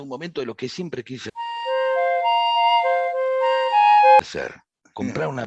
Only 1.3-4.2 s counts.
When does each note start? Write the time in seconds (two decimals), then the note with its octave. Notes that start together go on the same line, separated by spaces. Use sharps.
1.36 A#5
1.65 C5
1.95 F5
2.23 A#5
2.53 F5
2.82 C5
3.11 C5
3.41 A#5
3.71 G#5
4.01 C5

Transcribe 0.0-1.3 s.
un momento de lo que siempre quise